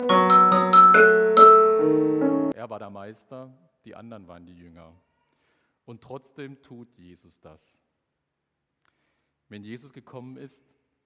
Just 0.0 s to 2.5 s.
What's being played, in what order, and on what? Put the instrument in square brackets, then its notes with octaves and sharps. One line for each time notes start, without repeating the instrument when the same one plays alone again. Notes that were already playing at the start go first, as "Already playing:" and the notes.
Already playing: [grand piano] B3
[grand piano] F#3 [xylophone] C#6
[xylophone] E6
[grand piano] F#3 [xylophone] D#6
[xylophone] E6
[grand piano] A3 [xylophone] F#6
[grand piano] A3 [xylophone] E6
[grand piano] D#3
C#4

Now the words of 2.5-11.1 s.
Er war der Meister, die anderen waren die Jünger. Und trotzdem tut Jesus das. Wenn Jesus gekommen ist,